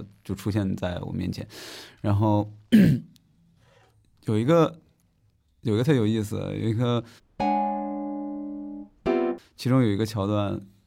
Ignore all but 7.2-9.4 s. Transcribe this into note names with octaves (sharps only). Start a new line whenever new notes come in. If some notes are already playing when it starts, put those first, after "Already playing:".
G#3 D4 C#5 F#5 G#5
G3 B3 C4 F4 G4 E5